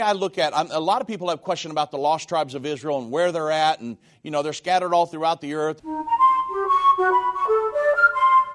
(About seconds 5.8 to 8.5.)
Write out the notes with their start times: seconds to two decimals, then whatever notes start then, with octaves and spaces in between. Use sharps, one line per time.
5.84 D#4
6.06 A#5
6.18 C6
6.49 G4
6.67 C#6
6.98 F#4
7.11 B5
7.34 C#6
7.47 A4
7.73 D5
7.95 F6
8.13 C6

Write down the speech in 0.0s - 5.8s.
I look at, I'm, a lot of people have question about the lost tribes of Israel and where they're at, and you know they're scattered all throughout the earth,